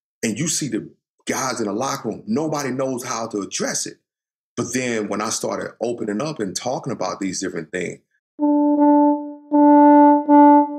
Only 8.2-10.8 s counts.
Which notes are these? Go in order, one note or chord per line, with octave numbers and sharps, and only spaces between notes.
D4
D4
D4
D4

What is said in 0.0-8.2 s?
And you see the guys in the locker room, nobody knows how to address it. But then when I started opening up and talking about these different things,